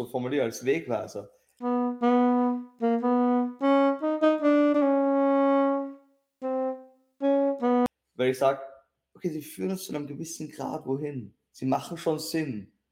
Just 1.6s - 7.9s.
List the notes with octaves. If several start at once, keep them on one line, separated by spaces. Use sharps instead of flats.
B3
B3
A#3
B3
C#4
D#4
D#4
D4
D4
C#4
C4
C#4
B3